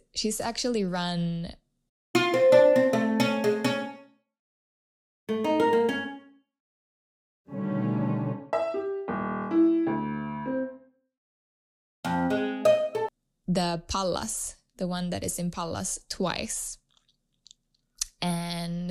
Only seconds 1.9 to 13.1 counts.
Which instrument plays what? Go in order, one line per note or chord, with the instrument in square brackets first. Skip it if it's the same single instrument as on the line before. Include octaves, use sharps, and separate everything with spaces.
[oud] F4
C4
D4
C4
A3
C#4
G#3
C#4
[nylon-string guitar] A3
D#4
A#4
A#3
C#4
[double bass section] B2 D3 D#3 G3 A3 C#4
[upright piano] E5
G4
D#1
E4
D2
C4
[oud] F2
G#3
D#5
A4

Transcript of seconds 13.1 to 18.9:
the Pallas, the one that is in Pallas twice. And